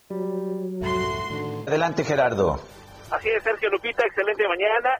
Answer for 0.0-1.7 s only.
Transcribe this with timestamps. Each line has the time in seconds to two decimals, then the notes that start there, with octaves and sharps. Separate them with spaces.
0.10 F#3 G3
0.81 C2 F2 G#2 A3 F#4 C6
1.30 A2 D3 D#3